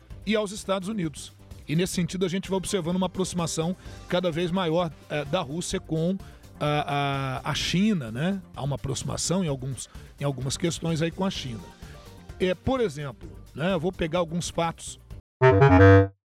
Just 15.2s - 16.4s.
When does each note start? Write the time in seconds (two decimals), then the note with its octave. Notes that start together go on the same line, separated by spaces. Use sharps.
15.42 C3
15.51 G2
15.60 C#3
15.69 F#2
15.78 G2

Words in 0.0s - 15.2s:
e aos Estados Unidos. E nesse sentido, a gente vai observando uma aproximação cada vez maior eh, da Rússia com a, a, a, China, né? Há uma aproximação em, alguns, em algumas questões aí com a China. É, por exemplo, né, eu vou pegar alguns fatos,